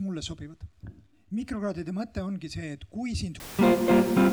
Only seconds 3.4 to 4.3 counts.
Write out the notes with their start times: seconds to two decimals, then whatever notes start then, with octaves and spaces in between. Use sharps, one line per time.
3.59 G3 A#3 F4 C5
3.88 G3 A#3 F4 C5
4.16 G3 C4 F4